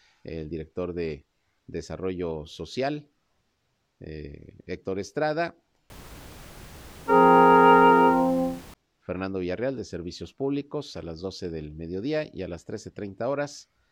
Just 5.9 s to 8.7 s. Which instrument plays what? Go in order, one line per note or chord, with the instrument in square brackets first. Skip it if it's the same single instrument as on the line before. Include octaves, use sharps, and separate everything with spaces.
[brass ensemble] F3 C4 [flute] G#4 [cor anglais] A#4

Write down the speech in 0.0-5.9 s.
el director de Desarrollo Social, eh, Héctor Estrada,